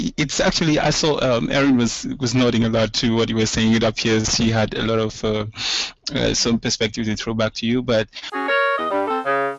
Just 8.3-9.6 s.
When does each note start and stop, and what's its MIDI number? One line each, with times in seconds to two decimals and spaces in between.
8.33 8.47 61
8.33 8.47 66
8.33 8.47 68
8.48 8.75 70
8.48 8.75 73
8.78 8.86 40
8.78 8.86 75
8.90 9.04 43
8.90 9.04 55
9.07 9.19 60
9.07 9.19 69
9.25 9.50 49